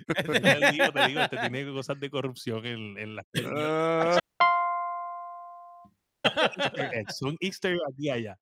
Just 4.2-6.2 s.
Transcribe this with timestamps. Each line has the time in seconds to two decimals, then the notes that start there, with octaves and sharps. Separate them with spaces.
4.40 F5 C6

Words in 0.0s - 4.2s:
te digo, te digo, te tiene cosas de corrupción en, en las.